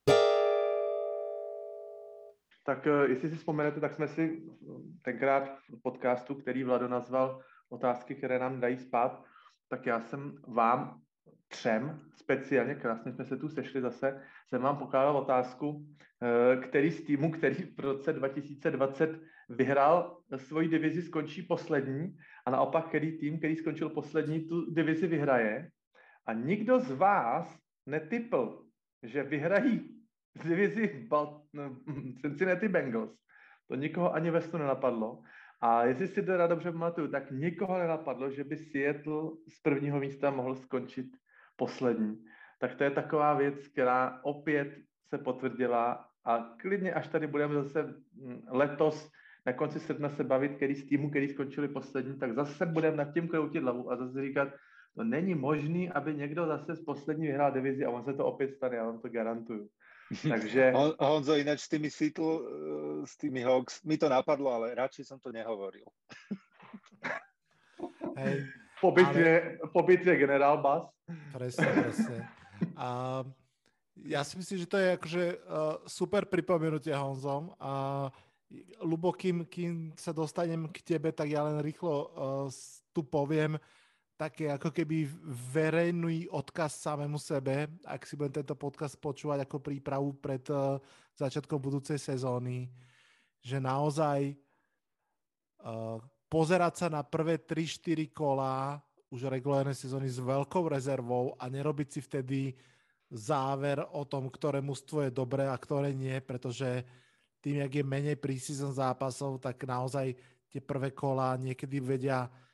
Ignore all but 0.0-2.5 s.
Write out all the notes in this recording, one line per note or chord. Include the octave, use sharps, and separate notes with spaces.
G#4 A#4 D5 E5 F#5 G5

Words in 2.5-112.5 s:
tak eh, jestli si vzpomenete, tak jsme si tenkrát v podcastu, který Vlado nazval otázky, které nám dají spát, tak já jsem vám třem, speciálně krásně jsme se tu sešli zase, jsem vám pokládal otázku, eh, který z týmu, který v roce 2020 vyhrál svoji divizi, skončí poslední a naopak, který tým, který skončil poslední, tu divizi vyhraje. A nikdo z vás netypl, že vyhrají divizi Bal- Cincinnati Bengals. To nikoho ani ve snu nenapadlo. A jestli si teda dobře pamatuju, tak nikoho nenapadlo, že by Seattle z prvního místa mohl skončit poslední. Tak to je taková věc, která opět se potvrdila a klidně, až tady budeme zase mm, letos na konci srpna se bavit, který z týmu, který skončili poslední, tak zase budeme nad tím kroutit hlavu a zase říkat, to není možný, aby někdo zase z poslední vyhrál divizi a on se to opět stane, já vám to garantuju. Takže... Honzo, ináč s tými Seattle, eh, s tými Hawks, mi to napadlo, ale radšej som to nehovoril. Hej, po bitvě, ale... po bitvě generál Bas. Presne, presne. A ja si myslím, že to je akože uh, super pripomenutie Honzom a Lubo, kým, kým sa dostanem k tebe, tak ja len rýchlo uh, tu poviem, také ako keby verejný odkaz samému sebe, ak si budem tento podcast počúvať ako prípravu pred uh, začiatkom budúcej sezóny, že naozaj uh, pozerať sa na prvé 3-4 kola už regulárnej sezóny s veľkou rezervou a nerobiť si vtedy záver o tom, ktoré mužstvo je dobré a ktoré nie, pretože tým, jak je menej prísezon zápasov, tak naozaj tie prvé kola niekedy vedia